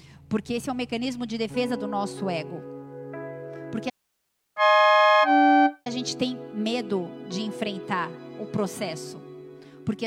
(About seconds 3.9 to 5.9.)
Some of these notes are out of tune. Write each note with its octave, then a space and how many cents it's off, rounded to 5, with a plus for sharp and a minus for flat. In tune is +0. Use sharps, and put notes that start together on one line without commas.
D#5 +0 G#5 +15 C6 +30
D4 -15 G5 -25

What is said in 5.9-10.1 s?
a gente tem medo de enfrentar o processo. Porque